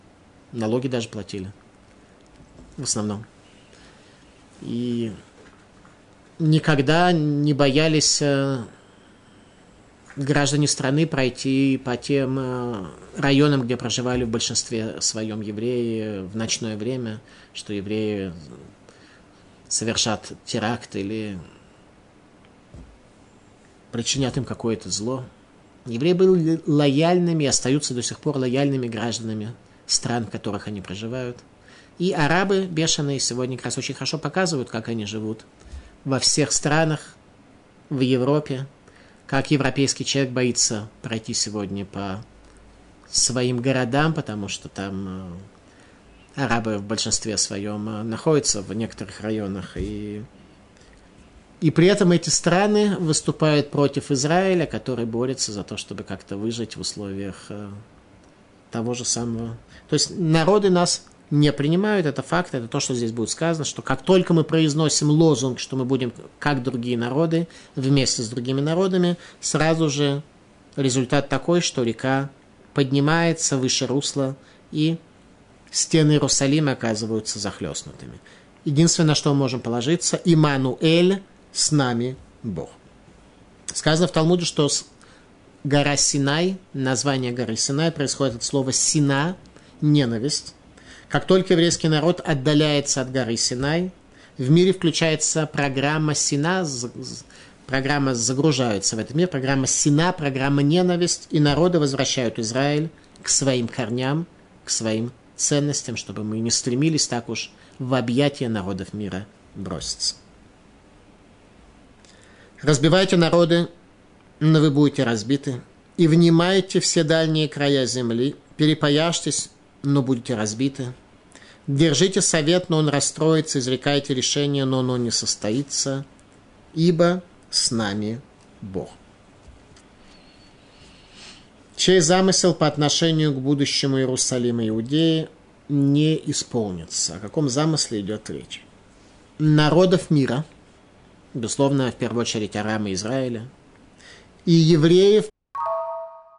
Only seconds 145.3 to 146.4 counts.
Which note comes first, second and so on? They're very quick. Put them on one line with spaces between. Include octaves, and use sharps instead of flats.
C#6 A#5 D#6 A5 E5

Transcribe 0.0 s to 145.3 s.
Налоги даже платили. В основном. И никогда не боялись э, граждане страны пройти по тем э, районам, где проживали в большинстве своем евреи в ночное время, что евреи совершат теракт или причинят им какое-то зло. Евреи были лояльными и остаются до сих пор лояльными гражданами стран, в которых они проживают. И арабы бешеные сегодня как раз очень хорошо показывают, как они живут во всех странах, в Европе, как европейский человек боится пройти сегодня по своим городам, потому что там э, арабы в большинстве своем э, находятся в некоторых районах. И, и при этом эти страны выступают против Израиля, который борется за то, чтобы как-то выжить в условиях э, того же самого. То есть народы нас не принимают, это факт, это то, что здесь будет сказано, что как только мы произносим лозунг, что мы будем как другие народы, вместе с другими народами, сразу же результат такой, что река поднимается выше русла, и стены Иерусалима оказываются захлестнутыми. Единственное, на что мы можем положиться, Имануэль с нами Бог. Сказано в Талмуде, что гора Синай, название горы Синай происходит от слова Сина, ненависть. Как только еврейский народ отдаляется от горы Синай, в мире включается программа Сина, программа загружается в этот мир, программа Сина, программа ненависть, и народы возвращают Израиль к своим корням, к своим ценностям, чтобы мы не стремились так уж в объятия народов мира броситься. Разбивайте народы, но вы будете разбиты, и внимайте все дальние края земли, перепояжьтесь, но будете разбиты. Держите совет, но он расстроится, изрекайте решение, но оно не состоится, ибо с нами Бог. Чей замысел по отношению к будущему Иерусалима Иудеи не исполнится. О каком замысле идет речь? Народов мира, безусловно, в первую очередь Арама Израиля, и евреев,